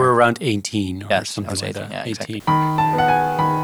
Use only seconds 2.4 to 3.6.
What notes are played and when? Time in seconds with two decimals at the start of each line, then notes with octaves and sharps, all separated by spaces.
2.47 D#3 B5
2.78 A5
2.93 B3
2.98 F#5
3.08 G#5
3.39 D#3 B5